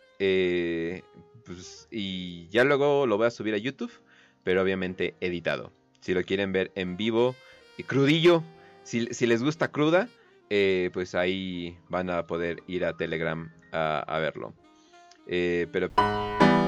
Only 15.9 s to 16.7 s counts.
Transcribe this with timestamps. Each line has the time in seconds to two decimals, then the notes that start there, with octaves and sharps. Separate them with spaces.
15.98 G#2 B5
16.40 E3 G3 B3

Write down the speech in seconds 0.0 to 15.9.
Eh, pues, y ya luego lo voy a subir a YouTube. Pero obviamente editado. Si lo quieren ver en vivo y crudillo. Si, si les gusta cruda. pues ahí van a poder ir a Telegram a, verlo. Pero